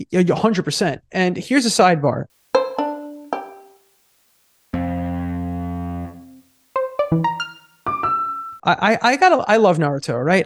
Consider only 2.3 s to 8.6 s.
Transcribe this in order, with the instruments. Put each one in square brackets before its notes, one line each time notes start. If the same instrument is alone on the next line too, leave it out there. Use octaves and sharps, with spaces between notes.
[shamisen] C5
D4
G4
[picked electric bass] F2 [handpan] C4
[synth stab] C5
D5
E3
A#5
F6
[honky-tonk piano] D6
E6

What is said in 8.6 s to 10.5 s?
I, I I gotta I love Naruto, right?